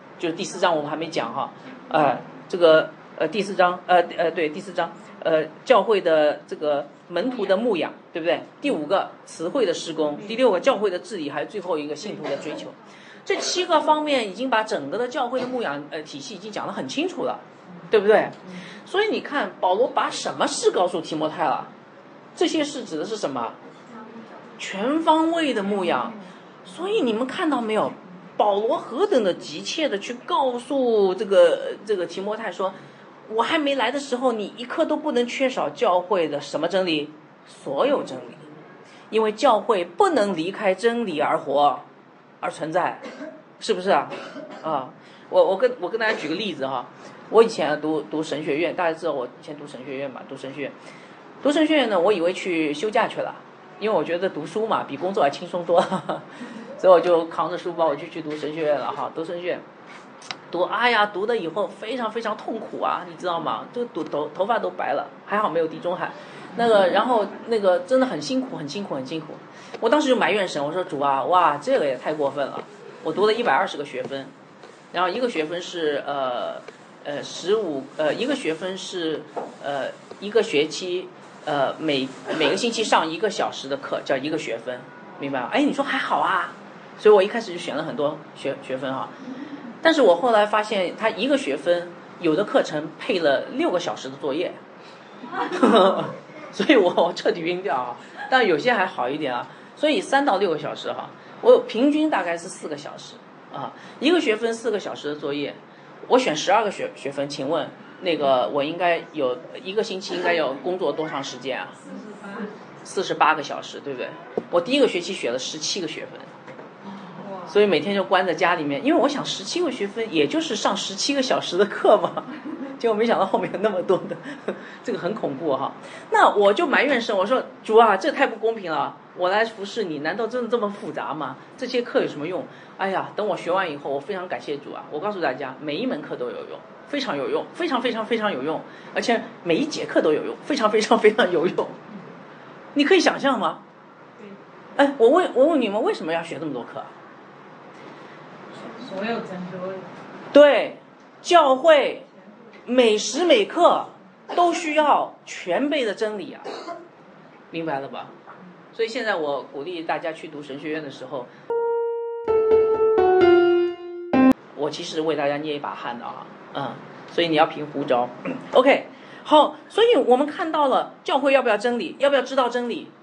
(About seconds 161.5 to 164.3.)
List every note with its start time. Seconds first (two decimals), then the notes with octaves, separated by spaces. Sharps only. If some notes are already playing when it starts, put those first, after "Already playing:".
Already playing: A#4
162.28 A4
162.51 A4
162.74 A4
162.98 F#4
163.21 F4
164.13 C4